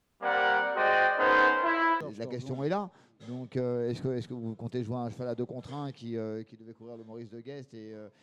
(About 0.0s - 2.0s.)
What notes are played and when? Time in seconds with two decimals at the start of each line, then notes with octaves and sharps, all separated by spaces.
0.23 G3 A#3 C4 A#4 D5 F#5
0.76 G#3 F#4 C5 D5 D#5 G5
1.18 B3 C#4 D#4 G#4 A#4 C5
1.64 E4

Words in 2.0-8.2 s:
La question est là. Donc euh, est-ce que est-ce que vous comptez jouer un cheval à deux contre un qui qui devait courir le Maurice de Guest et